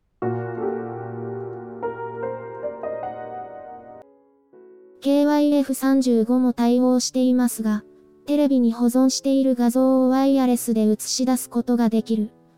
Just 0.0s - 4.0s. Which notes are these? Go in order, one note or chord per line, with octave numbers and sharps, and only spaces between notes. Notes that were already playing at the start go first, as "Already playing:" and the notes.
A#2 F#4
A4
G4
A#4
C5
D5
D#5
F#5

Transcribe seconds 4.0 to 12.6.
KYF35 も対応していますが、テレビに保存している画像をワイヤレスで映し出すことができる。